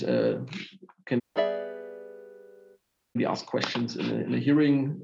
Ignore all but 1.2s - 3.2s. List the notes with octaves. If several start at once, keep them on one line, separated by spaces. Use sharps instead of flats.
G3 B3 G#4 D5 E5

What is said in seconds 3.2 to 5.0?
be asked questions in a, in a hearing